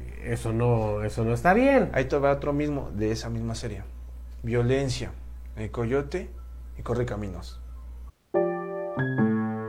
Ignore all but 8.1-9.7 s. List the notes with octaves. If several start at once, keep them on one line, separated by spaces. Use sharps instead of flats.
F3 G4 D5
C3 G#6
A2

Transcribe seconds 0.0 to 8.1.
eso no, eso no está bien. Ahí te va otro mismo de esa misma serie. Violencia, el coyote y corre caminos.